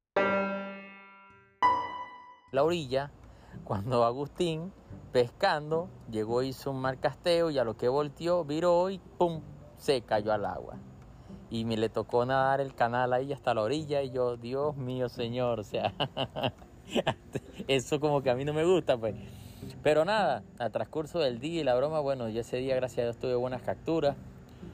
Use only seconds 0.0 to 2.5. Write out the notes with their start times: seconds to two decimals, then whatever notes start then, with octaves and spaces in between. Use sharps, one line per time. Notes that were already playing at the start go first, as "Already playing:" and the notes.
0.16 G3
1.62 B5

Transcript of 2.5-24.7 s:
la orilla cuando Agustín, pescando, llegó, hizo un marcasteo y a lo que volteó, viró y ¡pum! se cayó al agua. Y me le tocó nadar el canal ahí hasta la orilla y yo, Dios mío, Señor, o sea, eso como que a mí no me gusta, pues. Pero nada, al transcurso del día y la broma, bueno, yo ese día, gracias a Dios, tuve buenas capturas.